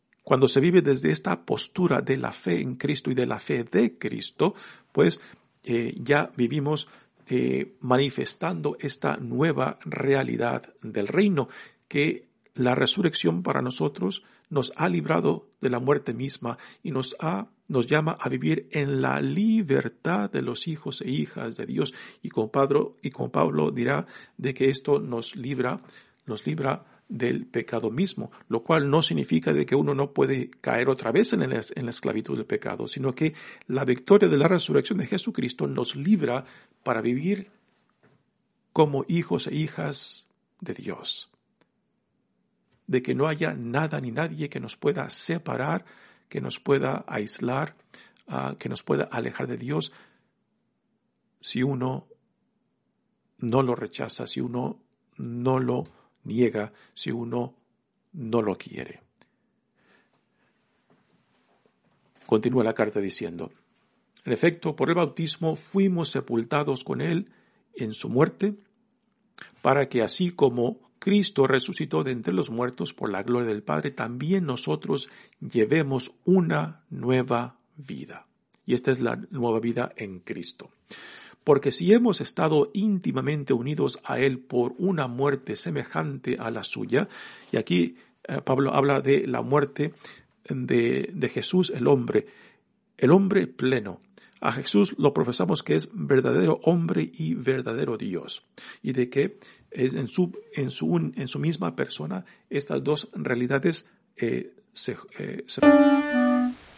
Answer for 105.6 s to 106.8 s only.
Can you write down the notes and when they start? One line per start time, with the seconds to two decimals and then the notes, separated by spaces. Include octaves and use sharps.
105.63 C#4 D4
106.13 B3